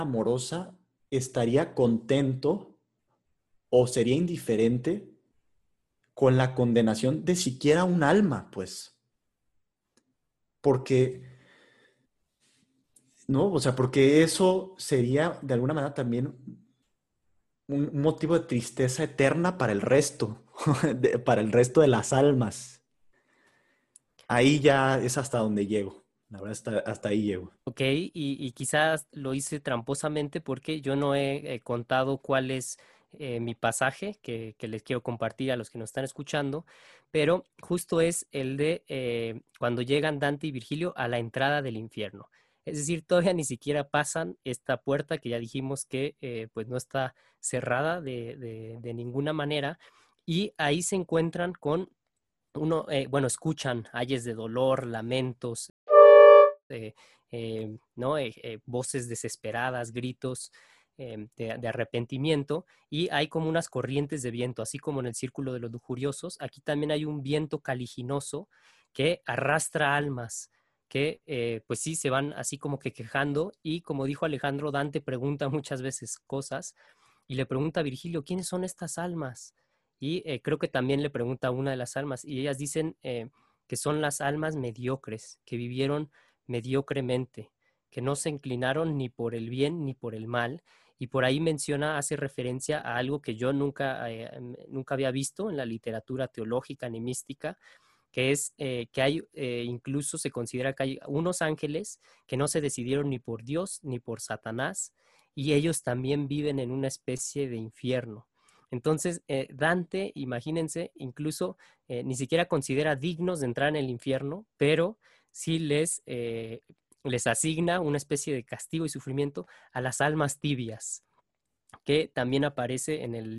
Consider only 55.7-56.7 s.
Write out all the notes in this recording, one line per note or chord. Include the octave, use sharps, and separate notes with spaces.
G#4 A#4 C#5 D5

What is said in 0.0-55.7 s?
amorosa estaría contento o sería indiferente con la condenación de siquiera un alma, pues. Porque ¿no? O sea, porque eso sería de alguna manera también un motivo de tristeza eterna para el resto, para el resto de las almas. ahí ya es hasta donde llego. La verdad, hasta, hasta ahí llego. Ok, y, quizás lo hice tramposamente porque yo no he, contado cuál es eh, mi pasaje que, les quiero compartir a los que nos están escuchando, pero justo es el de eh, cuando llegan Dante y Virgilio a la entrada del infierno. Es decir, todavía ni siquiera pasan esta puerta que ya dijimos que eh, pues no está cerrada de, de, ninguna manera y ahí se encuentran con uno, eh, bueno, escuchan ayes de dolor, lamentos,